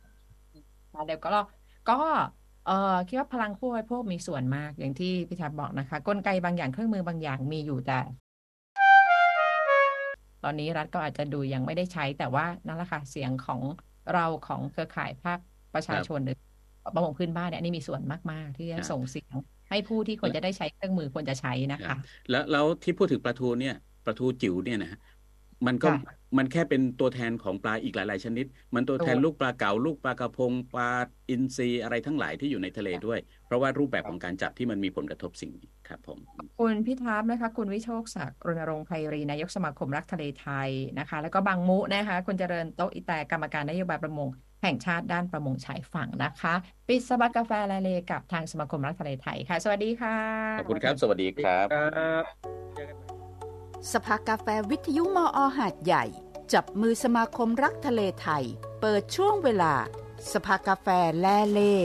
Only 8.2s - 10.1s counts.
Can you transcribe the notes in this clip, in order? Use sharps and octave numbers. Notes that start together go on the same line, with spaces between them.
G5
F5
D#5
C#5